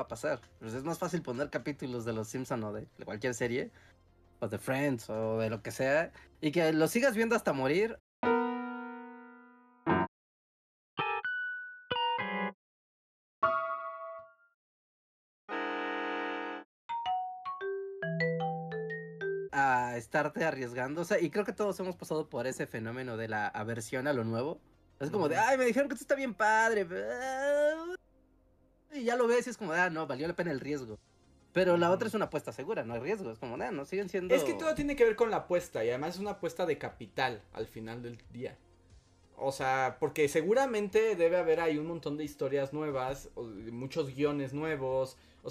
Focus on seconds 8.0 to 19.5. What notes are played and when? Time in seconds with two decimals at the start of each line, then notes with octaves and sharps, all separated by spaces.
8.23 B3 A#4
9.86 F#2 A#2 E3
10.99 G4 A4 A#4 G#5 A5
11.25 F#6
11.92 B4 A#5
12.18 F#3 G3 G#4 B4 C5
13.43 E5 C#6 D#6 F6
15.49 G#3 D4 E4 A#4 C5 F#5
16.89 A#5
17.06 F#5
17.46 C#6
17.61 G4
18.02 E3
18.20 B4
18.40 G5
18.72 A4
18.90 A#6
19.21 G4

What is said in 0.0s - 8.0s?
a pasar. Pues es más fácil poner capítulos de los Simpsons o de cualquier serie, o de Friends, o de lo que sea, y que lo sigas viendo hasta morir